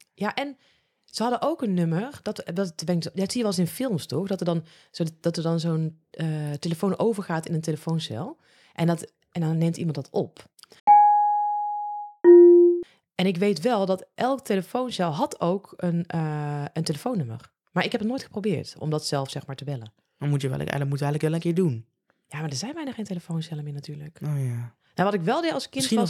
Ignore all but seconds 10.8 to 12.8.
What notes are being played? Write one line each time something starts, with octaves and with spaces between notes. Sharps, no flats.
G#5
F4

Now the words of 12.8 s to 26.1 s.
En ik weet wel dat elk telefooncel had ook een, eh, een telefoonnummer. Maar ik heb het nooit geprobeerd om dat zelf zeg maar te bellen. Dan moet je wel, eigenlijk moet je eigenlijk wel een keer doen. Ja, maar er zijn bijna geen telefooncellen meer natuurlijk. Oh ja. Nou, wat ik wel deed als kind Misschien was...